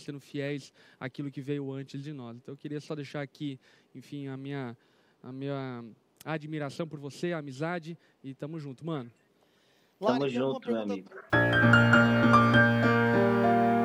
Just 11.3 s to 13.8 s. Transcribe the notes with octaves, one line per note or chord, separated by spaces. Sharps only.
A#1 G#6
G6
A#2
F6
A#2 F6
A#2
D6
A#2 G6
A#3
G3
F4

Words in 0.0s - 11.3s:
sendo fiéis àquilo que veio antes de nós. Então eu queria só deixar aqui, enfim, a minha, a minha admiração por você, a amizade e tamo junto, mano. Tamo Lari, junto, meu pergunta- amigo.